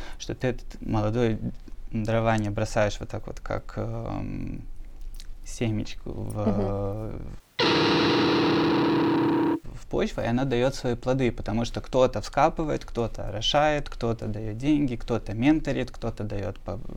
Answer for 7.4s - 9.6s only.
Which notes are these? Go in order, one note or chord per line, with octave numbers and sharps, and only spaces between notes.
D4 E4 F4 G#4 A#4 B4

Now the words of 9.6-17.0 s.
в почву, и она дает свои плоды, потому что кто-то вскапывает, кто-то орошает, кто-то дает деньги, кто-то менторит, кто-то дает по-